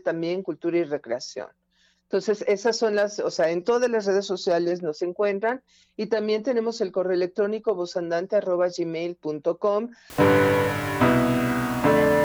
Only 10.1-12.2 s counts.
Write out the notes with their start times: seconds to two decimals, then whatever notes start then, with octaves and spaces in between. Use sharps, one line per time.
10.18 A1 G2 D3 B4
11.00 C2 B2 B3 E4
11.84 F2 D3 A3 D5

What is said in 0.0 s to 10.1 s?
también Cultura y Recreación. Entonces, esas son las, o sea, en todas las redes sociales nos encuentran y también tenemos el correo electrónico vozandante.gmail.com